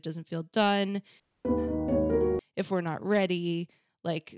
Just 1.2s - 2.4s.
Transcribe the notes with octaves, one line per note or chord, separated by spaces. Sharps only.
D#2 B4
D#3
D#2 C#5
F#3 A#4
F#4